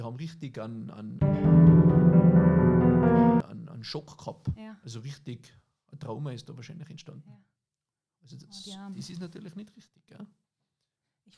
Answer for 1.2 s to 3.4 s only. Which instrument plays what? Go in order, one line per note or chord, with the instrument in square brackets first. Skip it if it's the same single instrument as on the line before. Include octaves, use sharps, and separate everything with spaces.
[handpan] D3 [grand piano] G3
[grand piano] E2 [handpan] E3
[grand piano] B2 [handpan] F3
[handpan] F3 [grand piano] B3
[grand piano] G3
E2
B2
B3
A#3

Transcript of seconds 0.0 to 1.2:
haben richtig einen, einen,